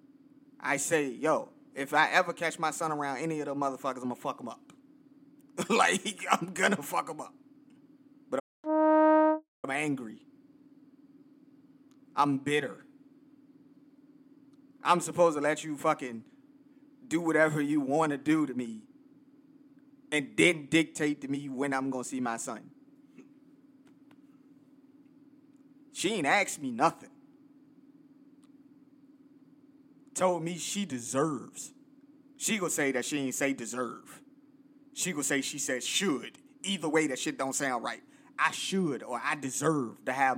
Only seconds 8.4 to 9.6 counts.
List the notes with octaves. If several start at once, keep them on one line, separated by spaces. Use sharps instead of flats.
D#4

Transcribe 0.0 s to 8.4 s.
I say, yo, if I ever catch my son around any of the motherfuckers, I'm gonna fuck him up. like I'm gonna fuck him up. But